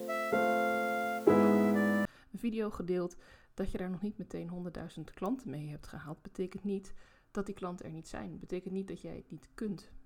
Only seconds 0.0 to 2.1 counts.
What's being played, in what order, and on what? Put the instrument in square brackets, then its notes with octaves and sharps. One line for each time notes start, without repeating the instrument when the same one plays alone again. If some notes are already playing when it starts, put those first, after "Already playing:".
Already playing: [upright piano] A3 C4 F4
[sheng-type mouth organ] E5
[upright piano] A3 C4 F4 [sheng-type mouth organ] F5
[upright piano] G#2 G#3 B3 E4 G#4 [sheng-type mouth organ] E5
[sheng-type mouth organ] D5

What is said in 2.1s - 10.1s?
een, video gedeeld, dat je daar nog niet meteen 100.000 klanten mee hebt gehaald, betekent niet dat die klanten er niet zijn. betekent niet dat jij het niet kunt.